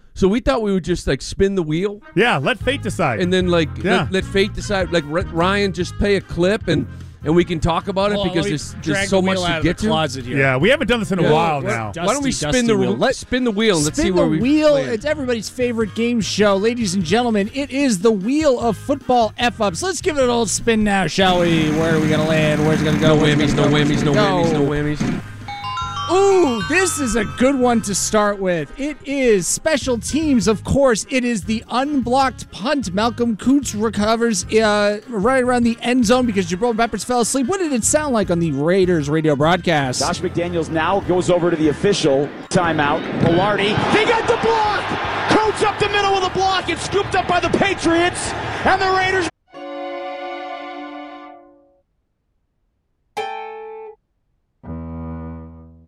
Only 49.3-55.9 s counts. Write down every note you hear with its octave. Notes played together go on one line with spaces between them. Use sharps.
D4 F4 C#5 F#5
A3 A4 G5 G#5
E2